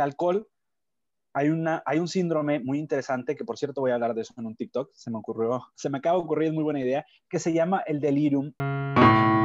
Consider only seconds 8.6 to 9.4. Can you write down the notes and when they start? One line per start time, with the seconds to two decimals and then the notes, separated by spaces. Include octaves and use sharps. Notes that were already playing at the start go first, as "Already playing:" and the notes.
Already playing: C#3
8.96 B2
9.02 A2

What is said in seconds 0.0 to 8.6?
alcohol, hay, una, hay un síndrome muy interesante, que por cierto voy a hablar de eso en un TikTok, se me ocurrió, se me acaba de ocurrir, es muy buena idea, que se llama el delirium